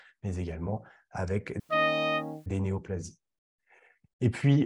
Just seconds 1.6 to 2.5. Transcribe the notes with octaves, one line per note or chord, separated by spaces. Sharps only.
D#3 A#3 C#4 D#5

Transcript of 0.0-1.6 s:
mais également avec